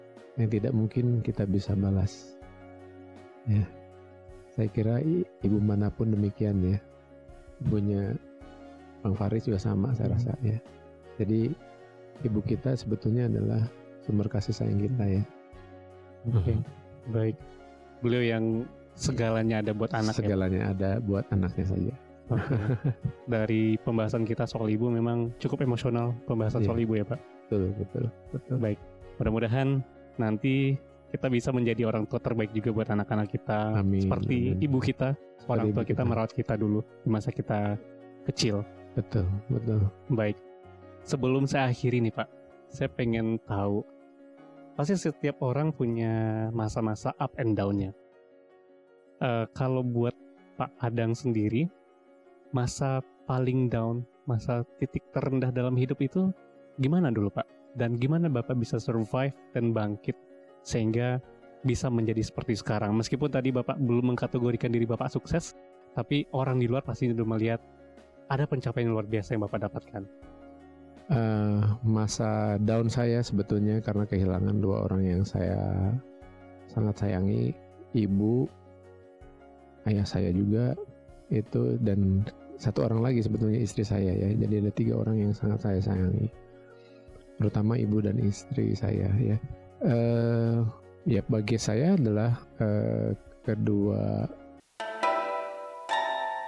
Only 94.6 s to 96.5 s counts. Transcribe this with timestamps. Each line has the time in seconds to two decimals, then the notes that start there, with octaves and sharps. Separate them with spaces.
94.80 A3
95.03 G4 B4 D5 E5
95.89 C3 A5 A#5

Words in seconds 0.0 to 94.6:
Yang tidak mungkin kita bisa balas. Ya. Saya kira ibu mana pun demikian ya. Ibunya Bang Faris juga sama saya rasa ya. Jadi ibu kita sebetulnya adalah sumber kasih sayang kita ya. Oke okay. baik. Beliau yang segalanya ada buat anak segalanya ya? ada buat anaknya saja. Okay. dari pembahasan kita soal ibu memang cukup emosional pembahasan yeah. soal ibu ya pak? Betul betul betul. Baik. Mudah-mudahan nanti kita bisa menjadi orang tua terbaik juga buat anak-anak kita. Amin, seperti amin. ibu kita orang tua kita, kita. merawat kita dulu di masa kita kecil. Betul betul. Baik sebelum saya akhiri nih pak saya pengen tahu pasti setiap orang punya masa-masa up and down-nya. Uh, kalau buat Pak Adang sendiri, masa paling down, masa titik terendah dalam hidup itu gimana dulu Pak? Dan gimana Bapak bisa survive dan bangkit sehingga bisa menjadi seperti sekarang? Meskipun tadi Bapak belum mengkategorikan diri Bapak sukses, tapi orang di luar pasti sudah melihat ada pencapaian luar biasa yang Bapak dapatkan uh, masa down saya sebetulnya karena kehilangan dua orang yang saya sangat sayangi, ibu, ayah saya juga itu dan satu orang lagi sebetulnya istri saya ya. Jadi ada tiga orang yang sangat saya sayangi, terutama ibu dan istri saya ya. Uh, ya bagi saya adalah uh, kedua